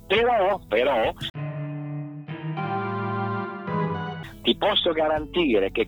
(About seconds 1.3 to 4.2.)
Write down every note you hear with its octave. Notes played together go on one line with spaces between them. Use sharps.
D3 D4 D#5
D#3 D#4 E4
A2 G3 F4 G5
G2 E3 G#3 B4
F#5